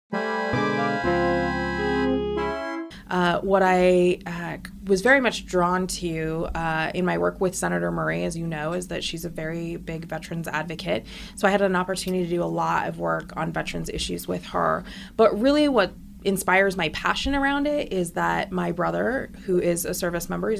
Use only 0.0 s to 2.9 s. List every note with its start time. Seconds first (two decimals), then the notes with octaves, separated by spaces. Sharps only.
0.13 G3 A3 C5 G#5 B5
0.53 B2 D3 G#3 D6
0.78 F5
1.04 C#2 F3 C4 F4
1.79 G#4
2.36 C#4 E4 C6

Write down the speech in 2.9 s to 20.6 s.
uh, what I uh, was very much drawn to uh, in my work with Senator Murray, as you know, is that she's a very big veterans advocate. So, I had an opportunity to do a lot of work on veterans issues with her. But really, what inspires my passion around it is that my brother, who is a service member, he's